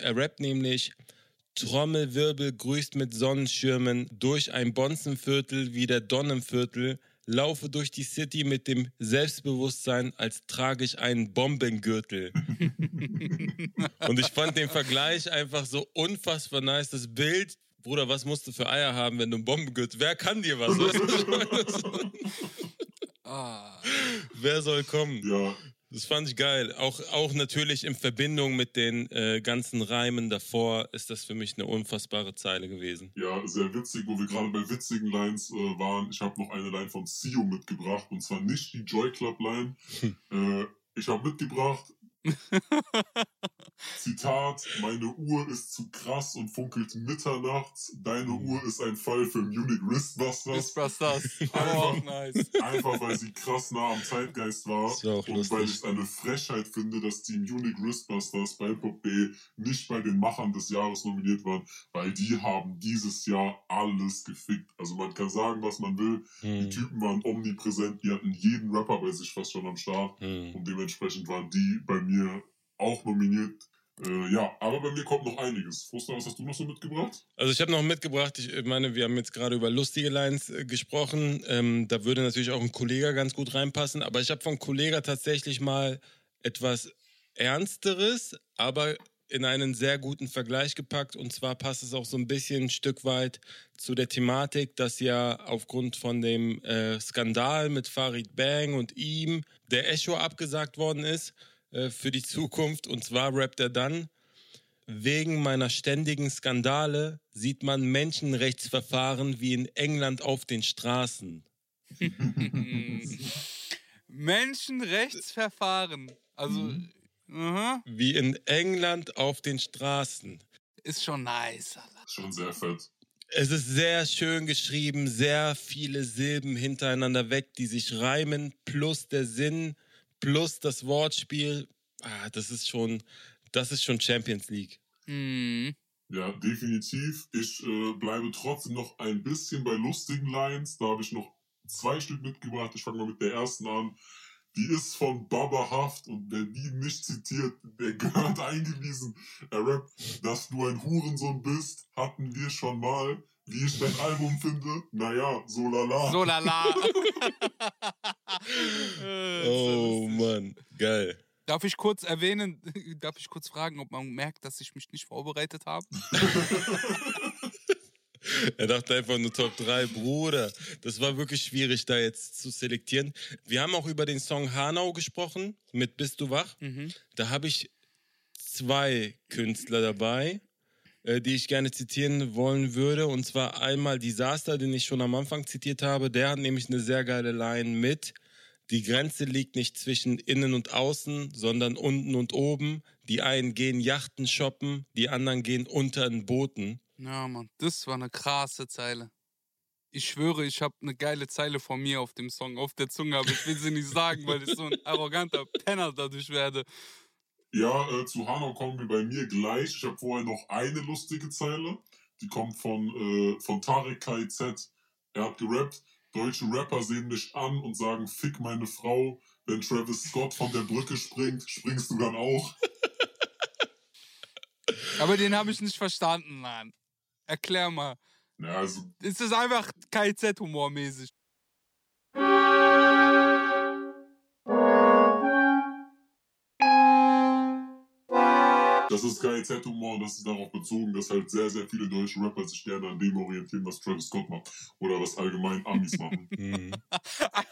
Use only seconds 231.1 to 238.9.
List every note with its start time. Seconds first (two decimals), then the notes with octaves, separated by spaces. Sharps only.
232.18 C#4 G4
234.49 G#3 A#3 B3 C#5
235.22 C#4 G5
236.62 C4 G#5
238.11 B3 C#4 F4 G4 B4 C5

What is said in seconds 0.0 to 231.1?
Er rappt nämlich Trommelwirbel grüßt mit Sonnenschirmen durch ein Bonzenviertel wie der Don im Viertel. Laufe durch die City mit dem Selbstbewusstsein, als trage ich einen Bombengürtel. Und ich fand den Vergleich einfach so unfassbar nice. Das Bild, Bruder, was musst du für Eier haben, wenn du einen Bombengürtel... Wer kann dir was? Ah. Wer soll kommen? Ja, Das fand ich geil. Auch, auch natürlich in Verbindung mit den äh, ganzen Reimen davor ist das für mich eine unfassbare Zeile gewesen. ja, sehr witzig, wo wir gerade bei witzigen Lines äh, waren. Ich habe noch eine Line von Sio mitgebracht und zwar nicht die Joy Club Line. äh, ich habe mitgebracht. Zitat, meine Uhr ist zu krass und funkelt mitternachts. Deine Uhr ist ein Fall für Munich Wristbusters. Das war's das. Oh, nice. Einfach weil sie krass nah am Zeitgeist war. Und lustig. weil ich es eine Frechheit finde, dass die Munich Wristbusters bei Pop B nicht bei den Machern des Jahres nominiert waren, weil die haben dieses Jahr alles gefickt. Also man kann sagen, was man will. Die Hm. Typen waren omnipräsent, die hatten jeden Rapper bei sich fast schon am Start. Hm. Und dementsprechend waren die bei mir auch nominiert. Äh, ja, aber bei mir kommt noch einiges. Fuster, was hast du noch so mitgebracht? Also ich habe noch mitgebracht, ich meine, wir haben jetzt gerade über lustige Lines äh, gesprochen. Ähm, da würde natürlich auch ein Kollega ganz gut reinpassen. Aber ich habe von Kollega tatsächlich mal etwas Ernsteres, aber in einen sehr guten Vergleich gepackt. Und zwar passt es auch so ein bisschen ein Stück weit zu der Thematik, dass ja aufgrund von dem äh, Skandal mit Farid Bang und ihm der Echo abgesagt worden ist äh, für die Zukunft. Und zwar rappt er dann, wegen meiner ständigen Skandale sieht man Menschenrechtsverfahren wie in England auf den Straßen. Menschenrechtsverfahren. Also, Mhm. aha, Wie in England auf den Straßen. ist schon nice. Alter. Schon sehr fett. Es ist sehr schön geschrieben, sehr viele Silben hintereinander weg, die sich reimen, plus der Sinn, plus das Wortspiel. Ah, das ist schon, das ist schon Champions League. Hm. Ja, definitiv. Ich äh, bleibe trotzdem noch ein bisschen bei lustigen Lines. Da habe ich noch zwei Stück mitgebracht. Ich fange mal mit der ersten an. Die ist von Baba Haft und wer die nicht zitiert, der gehört eingewiesen. Er rappt, dass du ein Hurensohn bist, hatten wir schon mal. Wie ich dein Album finde, naja, so lala. So lala. Oh Mann, geil. Darf ich kurz erwähnen, darf ich kurz fragen, ob man merkt, dass ich mich nicht vorbereitet habe? Er dachte einfach nur Top 3, Bruder. Das war wirklich schwierig, da jetzt zu selektieren. Wir haben auch über den Song Hanau gesprochen, mit Bist du wach? Da habe ich zwei Künstler dabei, äh, die ich gerne zitieren wollen würde. Und zwar einmal Disaster, den ich schon am Anfang zitiert habe. Der hat nämlich eine sehr geile Line mit. Die Grenze liegt nicht zwischen innen und außen, sondern unten und oben. Die einen gehen Yachten shoppen, die anderen gehen unter in Booten. Ja, Mann, das war eine krasse Zeile. Ich schwöre, ich habe eine geile Zeile von mir auf dem Song, auf der Zunge, aber ich will sie nicht sagen, weil ich so ein arroganter Penner dadurch werde. Ja, äh, zu Hanau kommen wir bei mir gleich. Ich habe vorher noch eine lustige Zeile. Die kommt von, äh, von Tarek KIZ. Er hat gerappt, deutsche Rapper sehen mich an und sagen, fick meine Frau. Wenn Travis Scott von der Brücke springt, springst du dann auch. Aber den habe ich nicht verstanden, Mann. Erklär mal. Ja, also Ist das einfach KZ-Humor-mäßig?